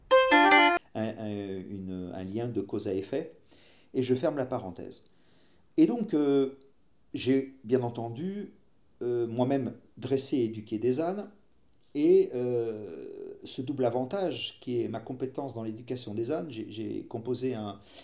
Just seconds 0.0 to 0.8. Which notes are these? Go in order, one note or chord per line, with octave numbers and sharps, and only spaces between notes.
C5
D4 F4
G4
D4
F4